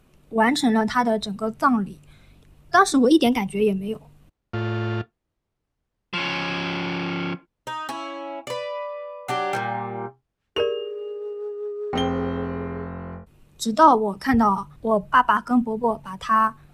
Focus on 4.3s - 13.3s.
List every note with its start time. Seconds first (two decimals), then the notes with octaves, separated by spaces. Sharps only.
4.53 A2 F4
6.13 F3 C#4
7.67 D#4
7.89 C#4 E4
8.47 B4 D5
9.28 F#3 D4 G4
9.53 A#2 D#3 G3
10.56 G4 G#4 A#4 D5 F7
11.93 F1 C4 G5 G7